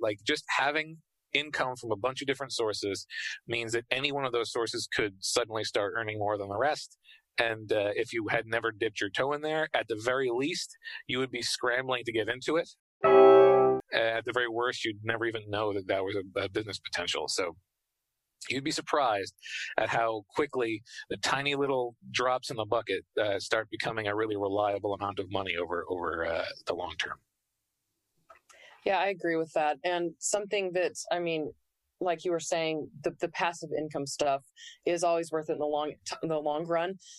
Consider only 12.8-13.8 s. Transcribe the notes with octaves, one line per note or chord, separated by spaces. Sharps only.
C2 G4 C#5 E5 G#5 B5